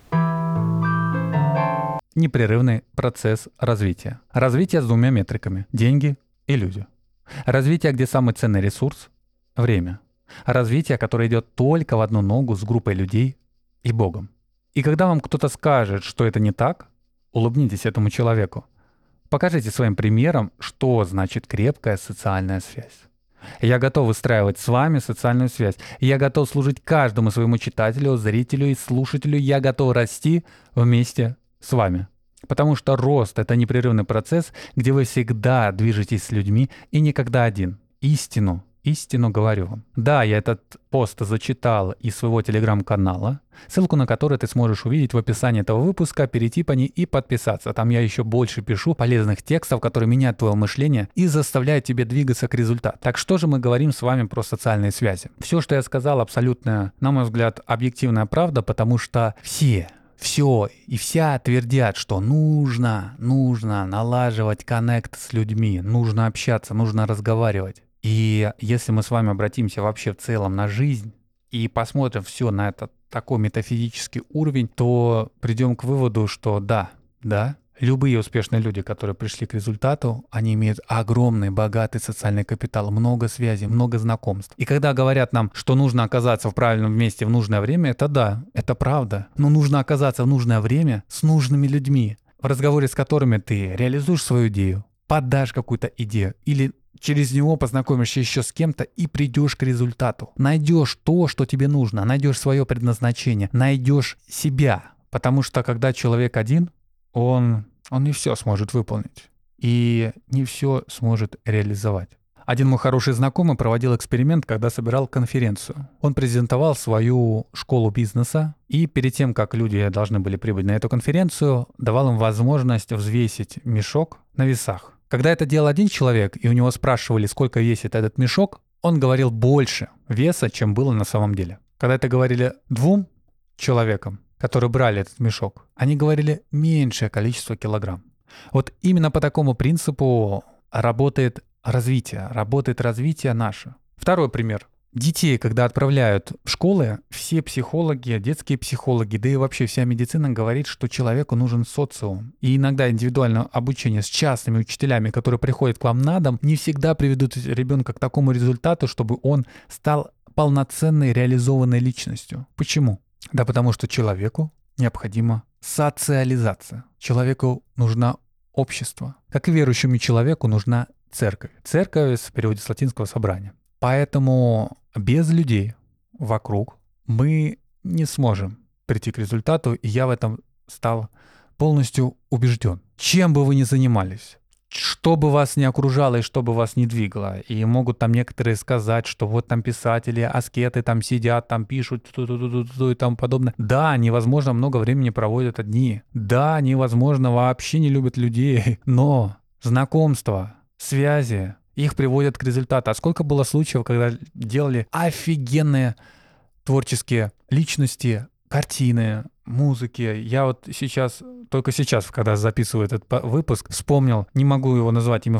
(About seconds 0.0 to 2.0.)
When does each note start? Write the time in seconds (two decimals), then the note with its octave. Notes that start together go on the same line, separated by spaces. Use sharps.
0.12 E3 G4 B5 E6 G#6
0.55 A2
0.81 B5 D6 E6 G6
1.12 C#4 E4 C5
1.32 D3 E5 A#5 A6
1.55 C5 C#5 G5 A5 C6